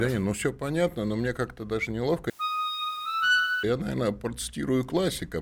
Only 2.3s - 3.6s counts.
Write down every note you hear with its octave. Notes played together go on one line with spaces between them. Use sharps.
D#6
E6
F#6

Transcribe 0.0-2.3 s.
Да, не, ну все понятно, но мне как-то даже неловко.